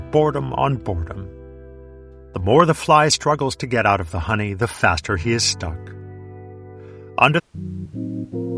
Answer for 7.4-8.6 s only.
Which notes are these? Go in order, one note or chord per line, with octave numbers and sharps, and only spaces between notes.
F#2 D#3 F#3
A2 F#3 C4 D#4
A2 F3 C4 F4 A#4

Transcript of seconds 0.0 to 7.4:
boredom on boredom. The more the fly struggles to get out of the honey, the faster he is stuck. Under